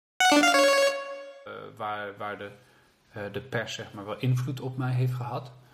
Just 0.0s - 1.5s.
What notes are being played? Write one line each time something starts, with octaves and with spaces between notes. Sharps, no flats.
F#5
D4
F5
C#5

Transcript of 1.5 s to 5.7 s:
waar, waar de, eh, de pers zeg maar wel invloed op mij heeft gehad.